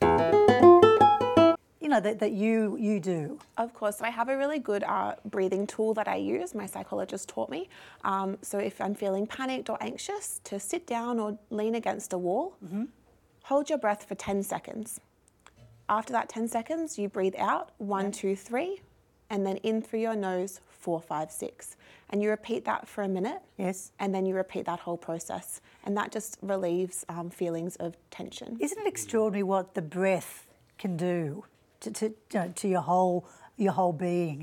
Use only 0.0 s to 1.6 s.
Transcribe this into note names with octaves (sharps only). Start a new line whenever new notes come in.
E2
E3
G#4
B3
F4
A4
G#5
B4
E4